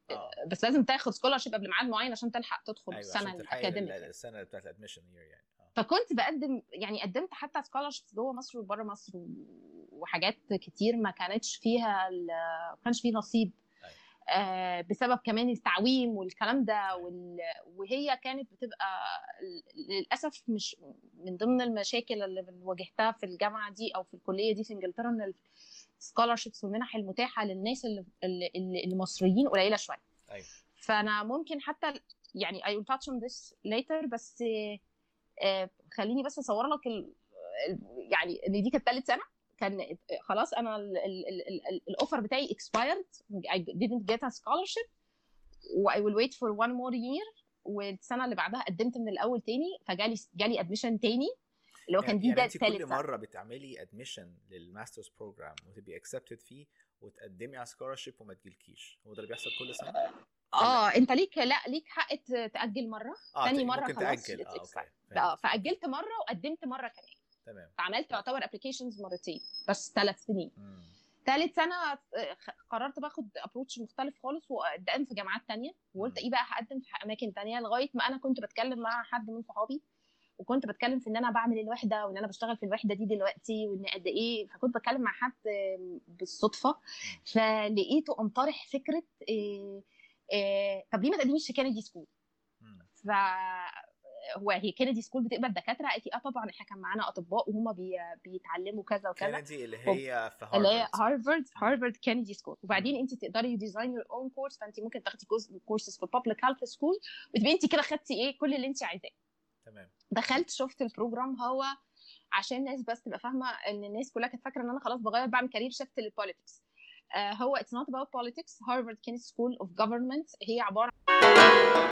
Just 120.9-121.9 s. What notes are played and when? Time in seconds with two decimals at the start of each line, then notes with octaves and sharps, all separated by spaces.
121.09 D#4 F#4 C#5
121.22 G#3 F#4 A4 B4 F5
121.36 F#4 G4 A#4 B4 E5 G5
121.75 A#2 E3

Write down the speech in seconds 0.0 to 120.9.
آه. بس لازم تاخد scholarship قبل ميعاد معين عشان تلحق تدخل أيوة السنة الاكاديميه السنة بتاعت ال admission year يعني. فكنت بقدم يعني قدمت حتى scholarships جوه مصر وبره مصر وحاجات كتير ما كانتش فيها ما كانش فيه نصيب. آه بسبب كمان التعويم والكلام ده. وهي كانت بتبقى للأسف مش من ضمن المشاكل اللي واجهتها في الجامعة دي أو في الكلية دي في إنجلترا إن ال scholarships والمنح المتاحة للناس اللي المصريين قليلة شوية أيوة. فأنا ممكن حتى يعني I will touch on this later بس آه خليني بس اصور لك ال... يعني إن دي كانت ثالث سنة كان خلاص أنا ال offer بتاعي expired. I didn't get a scholarship. و I will wait for one more year. والسنة اللي بعدها قدمت من الأول تاني فجالي جالي admission تاني. اللي هو كان دي يعني ده انت كل مرة بتعملي admission لل master's program وتبقي accepted فيه وتقدمي على scholarship وما تجيلكيش. هو ده اللي بيحصل كل سنة؟ آه أنت ليك لا ليك حق تأجل مرة. آه تاني مرة ممكن خلاص تأجل. آه okay آه فأجلت مرة وقدمت مرة كمان. تمام. فعملت يعتبر applications مرتين بس ثلاث سنين. مم. ثالث سنة قررت باخد approach مختلف خالص وقدمت في جامعات تانية. وقلت إيه بقى هقدم في أماكن تانية لغاية ما أنا كنت بتكلم مع حد من صحابي وكنت بتكلم في إن أنا بعمل الوحدة وإن أنا بشتغل في الوحدة دي دلوقتي وإن قد إيه. فكنت بتكلم مع حد بالصدفة. فلقيته قام طارح فكرة إيه إيه طب ليه ما تقدميش في Kennedy School؟ ف هو هي Kennedy School بتقبل دكاترة؟ قالت لي آه طبعا إحنا كان معانا أطباء وهم بي بيتعلموا كذا وكذا. Kennedy اللي هي في اللي هي Harvard. Harvard Kennedy School. وبعدين أنت تقدري design your own course فأنت ممكن تاخدي كورسز في public health school وتبقي أنت كده خدتي إيه؟ كل اللي أنت عايزاه. تمام. دخلت شفت ال program هو عشان الناس بس تبقى فاهمة إن الناس كلها كانت فاكرة إن أنا خلاص بغير بعمل career shift لل politics هو it's not about politics. Harvard Kennedy School of government هي عبارة